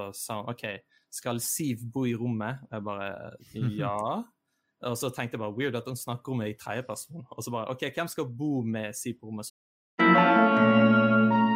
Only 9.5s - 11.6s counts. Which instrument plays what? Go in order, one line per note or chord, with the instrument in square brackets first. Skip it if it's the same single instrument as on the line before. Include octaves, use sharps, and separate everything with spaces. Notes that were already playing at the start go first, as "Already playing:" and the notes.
[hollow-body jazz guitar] F#2 F3 A#3 [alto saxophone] E4
[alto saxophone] C#4 [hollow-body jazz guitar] F5 A5
[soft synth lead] A3
[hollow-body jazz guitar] A#2
[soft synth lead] A#5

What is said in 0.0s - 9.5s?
sa hun OK, skal Siv bo i rommet? Og jeg bare ja. Og så tenkte jeg bare weird at hun snakker om meg i tredjeperson. Og så bare OK, hvem skal bo med Siv på rommet?